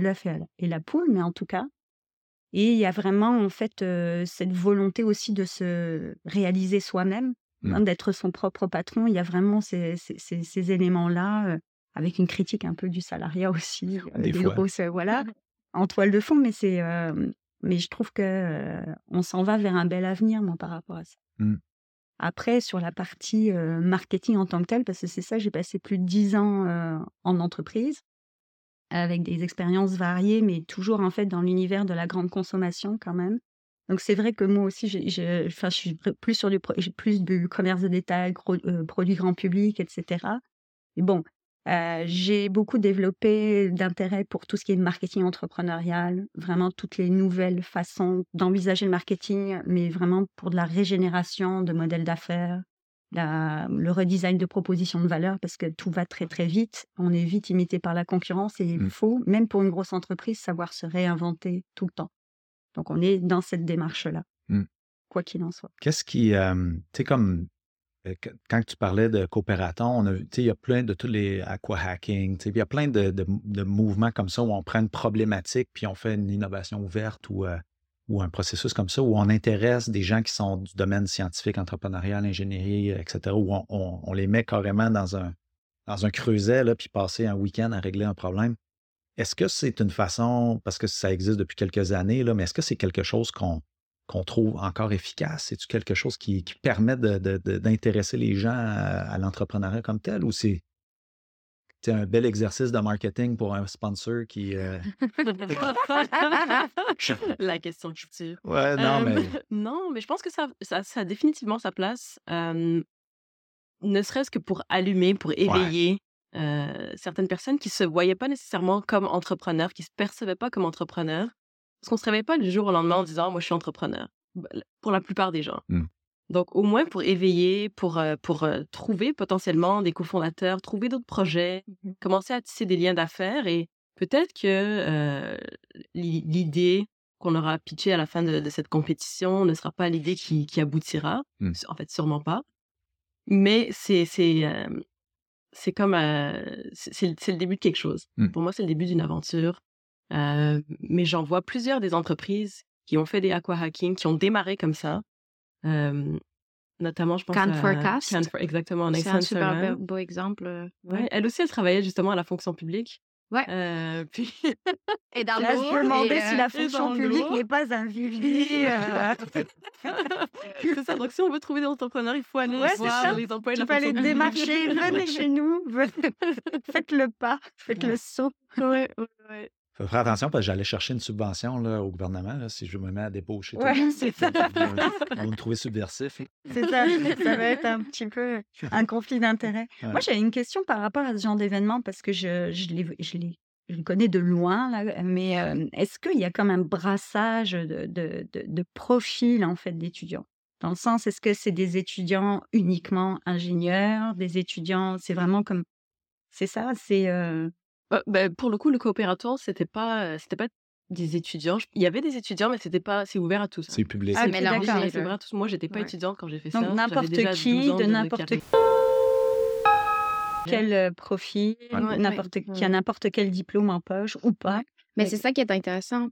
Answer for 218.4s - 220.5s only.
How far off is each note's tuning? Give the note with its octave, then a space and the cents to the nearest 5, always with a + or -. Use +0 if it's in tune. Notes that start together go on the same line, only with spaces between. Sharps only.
A4 +45 C5 +0
G#5 +0 D#6 +40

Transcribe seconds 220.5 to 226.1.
quel euh, profil, n'importe qui a n'importe quel diplôme en poche ou pas. Mais c'est ça qui est intéressant